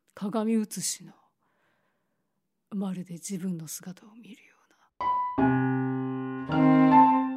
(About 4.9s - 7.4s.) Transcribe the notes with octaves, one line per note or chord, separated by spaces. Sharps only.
B5
C3 G#5
D#3 C4 F6
A5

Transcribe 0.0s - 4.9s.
鏡写しのまるで自分の姿を見るよ